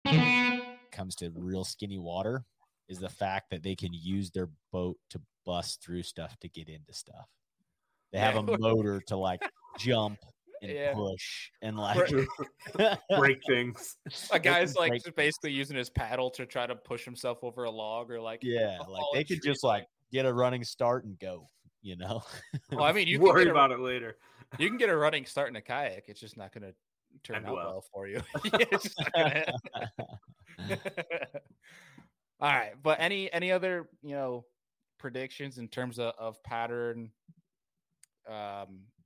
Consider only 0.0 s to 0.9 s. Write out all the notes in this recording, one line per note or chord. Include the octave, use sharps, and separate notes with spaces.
C#4
D#3
B3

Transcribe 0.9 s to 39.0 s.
comes to real skinny water is the fact that they can use their boat to bust through stuff to get into stuff. They have a motor to like jump and yeah. push and like break things. A guy's like just basically using his paddle to try to push himself over a log or like yeah, like they could just like get a running start and go. You know. well, I mean, you worry a, about it later. You can get a running start in a kayak. It's just not going to turn out well. well. for you. All right, but any any other you know predictions in terms of, of pattern um